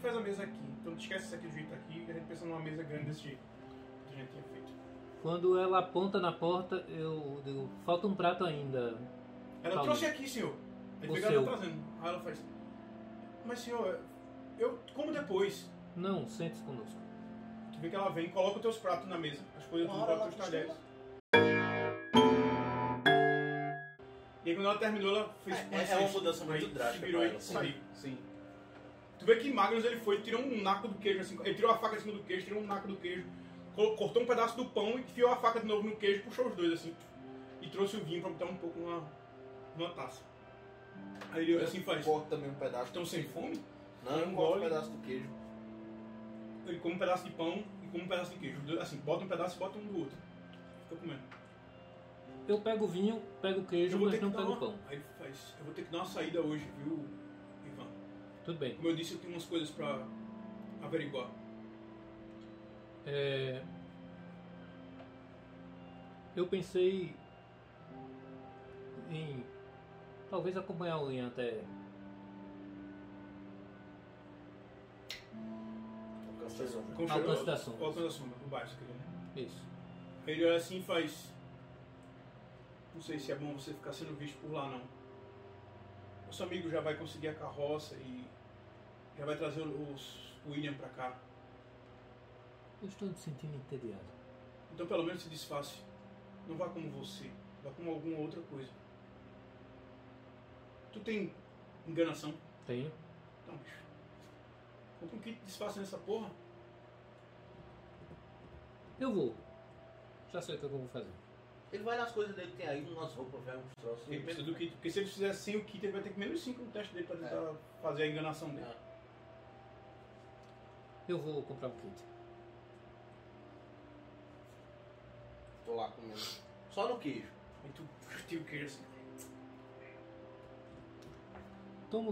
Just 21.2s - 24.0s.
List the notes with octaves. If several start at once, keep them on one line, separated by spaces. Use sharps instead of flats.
A1 A#4 G#6 D7
E1 F2 B2 A4 B5 G7
D3 G4 F5 G#6